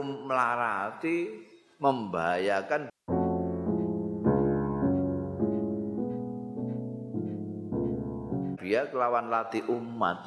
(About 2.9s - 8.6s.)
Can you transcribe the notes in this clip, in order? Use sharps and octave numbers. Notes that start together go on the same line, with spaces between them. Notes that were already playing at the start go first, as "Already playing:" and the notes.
F2 F3 A3 C#4 F#4
A2 F3 G#3
C#2 C#3 G#3 D4 F4
F#2 C#3 F#3 C#4 F4
A2 G#3 C#4 F4
B2 G#3 B3
B2 A3 C#4
G#2 F3 A3 F4
C#2 B2 A3 F4
C#3 F#3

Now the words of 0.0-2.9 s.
melarati membahayakan